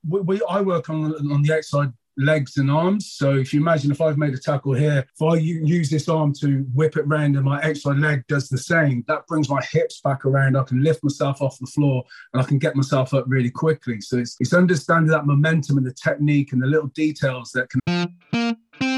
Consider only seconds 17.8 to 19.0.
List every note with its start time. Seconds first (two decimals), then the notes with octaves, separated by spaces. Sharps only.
17.87 F3
18.34 A#3
18.81 C4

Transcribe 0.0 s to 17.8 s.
We, we, I work on on the outside legs and arms. So if you imagine if I've made a tackle here, if I use this arm to whip it round and my extra leg does the same, that brings my hips back around. I can lift myself off the floor and I can get myself up really quickly. So it's, it's understanding that momentum and the technique and the little details that can